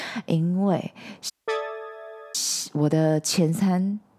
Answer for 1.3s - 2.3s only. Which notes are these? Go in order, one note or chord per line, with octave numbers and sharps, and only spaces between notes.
A4 D5 E5 D#6 G#6 A6